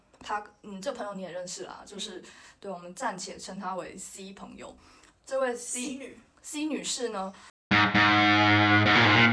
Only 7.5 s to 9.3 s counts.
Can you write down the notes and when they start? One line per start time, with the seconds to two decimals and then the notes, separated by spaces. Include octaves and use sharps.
7.71 G#2
7.95 G#2
8.86 G#2
8.95 A#2
9.05 G#2
9.14 A#2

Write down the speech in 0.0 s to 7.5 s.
他，嗯，这朋友你也认识啦，就是 对，我们暂且称他为 C 朋友。这位 C, C 女 C 女士呢，